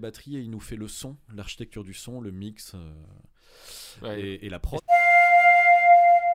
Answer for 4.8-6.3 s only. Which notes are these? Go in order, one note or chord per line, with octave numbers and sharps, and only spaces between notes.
F5